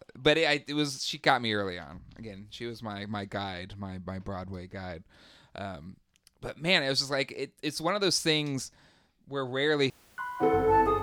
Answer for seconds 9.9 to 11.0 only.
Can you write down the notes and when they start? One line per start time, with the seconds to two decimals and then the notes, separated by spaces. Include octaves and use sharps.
10.18 B5 C6 F#6
10.40 E2 C4 A4 F#5
10.53 G1 F#2
10.69 A5
10.86 G#4 D#6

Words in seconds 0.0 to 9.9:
but it, I, it was she got me early on. Again, she was my my guide, my my Broadway guide. Um, but man, it was just like it, it's one of those things where rarely